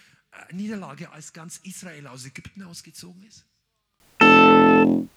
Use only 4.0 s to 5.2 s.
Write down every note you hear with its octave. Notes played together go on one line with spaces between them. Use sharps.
F1 A4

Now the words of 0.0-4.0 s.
äh, Niederlage, als ganz Israel aus Ägypten ausgezogen ist?